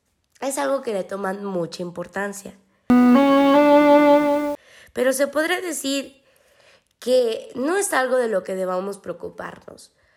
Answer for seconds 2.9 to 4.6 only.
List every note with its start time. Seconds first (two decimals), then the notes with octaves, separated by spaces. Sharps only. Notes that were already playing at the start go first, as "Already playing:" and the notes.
Already playing: B3
3.15 C#4
3.54 D4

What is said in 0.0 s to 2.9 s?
es algo que le toman mucha importancia.